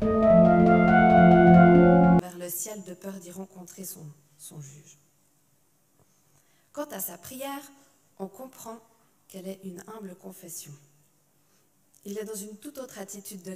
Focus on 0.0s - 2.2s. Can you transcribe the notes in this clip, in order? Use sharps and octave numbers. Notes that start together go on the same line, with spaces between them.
A3 D#5
E5
F3
F5
A3
F5
A3 F#5
F5
F3
F#5
F3
F5
C#4
F3